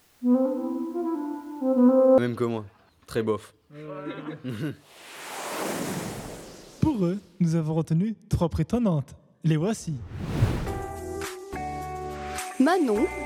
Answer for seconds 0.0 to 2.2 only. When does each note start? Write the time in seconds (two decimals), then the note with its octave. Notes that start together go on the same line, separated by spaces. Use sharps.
0.22 B3
0.34 C4
0.45 D4
0.57 E4
0.92 F4
1.03 E4
1.14 D4
1.60 C4
1.74 B3
1.88 C4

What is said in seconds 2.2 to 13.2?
même que moi. Très bof. Pour eux, nous avons retenu trois prétendantes. Les voici. Manon,